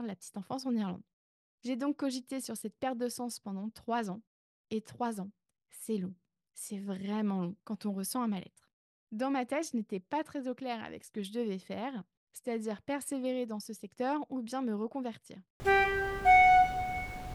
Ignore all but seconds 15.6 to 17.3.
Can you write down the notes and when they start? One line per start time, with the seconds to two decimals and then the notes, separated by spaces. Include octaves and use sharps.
15.65 G4
16.25 F#5